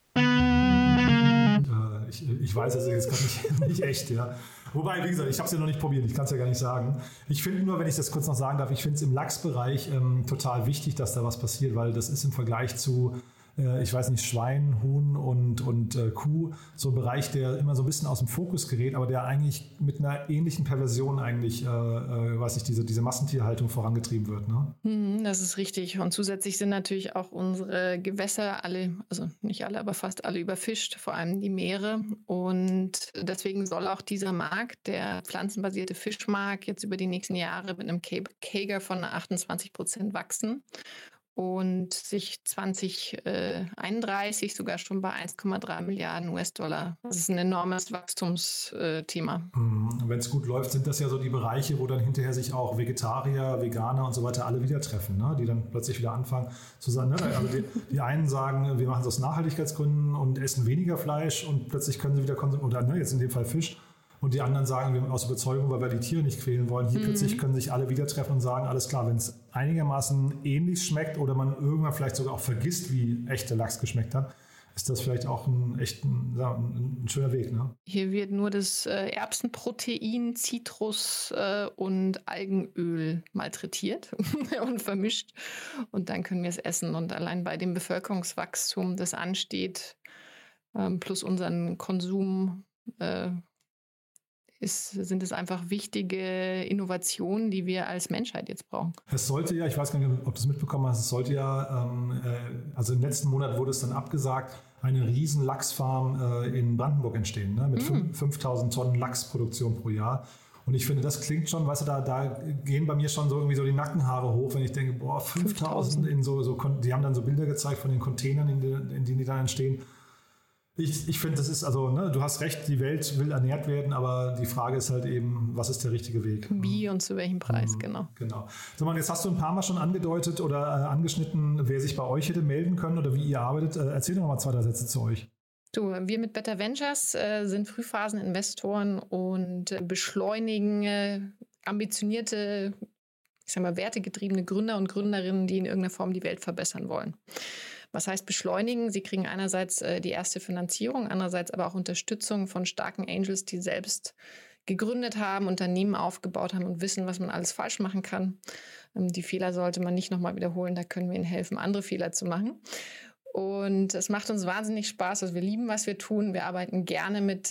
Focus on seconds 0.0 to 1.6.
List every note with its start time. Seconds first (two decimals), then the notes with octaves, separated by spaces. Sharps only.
0.16 D3 B3
0.39 D#2
0.62 F#3
0.85 D3
0.97 B3
1.08 C#3 A#3
1.31 C#3
1.47 G#3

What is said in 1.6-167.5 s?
äh, ich, ich weiß, es jetzt gerade nicht, nicht echt. Ja. Wobei, wie gesagt, ich habe es ja noch nicht probiert, ich kann es ja gar nicht sagen. Ich finde nur, wenn ich das kurz noch sagen darf, ich finde es im Lachsbereich ähm, total wichtig, dass da was passiert, weil das ist im Vergleich zu äh, ich weiß nicht, Schwein, Huhn und, und äh, Kuh, so ein Bereich, der immer so ein bisschen aus dem Fokus gerät, aber der eigentlich mit einer ähnlichen Perversion eigentlich, äh, äh, weiß ich, diese, diese Massentierhaltung vorangetrieben wird. Ne? Mhm, das ist richtig. Und zusätzlich sind natürlich auch unsere Gewässer alle, also nicht alle, aber fast alle überfischt, vor allem die Meere. Und deswegen soll auch dieser Markt, der pflanzenbasierte Fischmarkt, jetzt über die nächsten Jahre mit einem Kager von 28 Prozent wachsen und sich 2031 sogar schon bei 1,3 Milliarden US-Dollar. Das ist ein enormes Wachstumsthema. Mhm. Wenn es gut läuft, sind das ja so die Bereiche, wo dann hinterher sich auch Vegetarier, Veganer und so weiter alle wieder treffen, ne? die dann plötzlich wieder anfangen zu sagen, ne? also die, die, einen sagen, wir machen es aus Nachhaltigkeitsgründen und essen weniger Fleisch und plötzlich können sie wieder konsumieren, oder ne, jetzt in dem Fall Fisch und die anderen sagen, wir aus Überzeugung, weil wir die Tiere nicht quälen wollen. Hier mhm. plötzlich können sich alle wieder treffen und sagen, alles klar, wenn es einigermaßen ähnlich schmeckt oder man irgendwann vielleicht sogar auch vergisst, wie echter Lachs geschmeckt hat, ist das vielleicht auch ein echt ein, ein, ein schöner Weg. Ne? Hier wird nur das äh, Erbsenprotein, Zitrus äh, und Algenöl malträtiert und vermischt. Und dann können wir es essen. Und allein bei dem Bevölkerungswachstum, das ansteht, ähm, plus unseren Konsum, äh, ist, sind es einfach wichtige Innovationen, die wir als Menschheit jetzt brauchen. Es sollte ja, ich weiß gar nicht, ob du es mitbekommen hast, es sollte ja, ähm, äh, also im letzten Monat wurde es dann abgesagt, eine riesen Lachsfarm äh, in Brandenburg entstehen, ne, mit mm. 5000 Tonnen Lachsproduktion pro Jahr. Und ich finde, das klingt schon, weißt du, da, da gehen bei mir schon so irgendwie so die Nackenhaare hoch, wenn ich denke, boah, 5000 in so, so, die haben dann so Bilder gezeigt von den Containern, in, die, in denen die dann entstehen Ich, ich finde, das ist, also, ne, du hast recht, die Welt will ernährt werden, aber die Frage ist halt eben, was ist der richtige Weg? Wie und zu welchem Preis, mhm, genau. Genau. So, man, jetzt hast du ein paar Mal schon angedeutet oder äh, angeschnitten, wer sich bei euch hätte melden können oder wie ihr arbeitet. Äh, erzähl doch mal zwei, drei Sätze zu euch. Du, wir mit Better Ventures äh, sind Frühphaseninvestoren und äh, beschleunigen äh, ambitionierte, ich sag mal, wertegetriebene Gründer und Gründerinnen, die in irgendeiner Form die Welt verbessern wollen. Was heißt beschleunigen? Sie kriegen einerseits äh, die erste Finanzierung, andererseits aber auch Unterstützung von starken Angels, die selbst gegründet haben, Unternehmen aufgebaut haben und wissen, was man alles falsch machen kann. Ähm, die Fehler sollte man nicht nochmal wiederholen. Da können wir ihnen helfen, andere Fehler zu machen. Und es macht uns wahnsinnig Spaß. Also wir lieben, was wir tun. Wir arbeiten gerne mit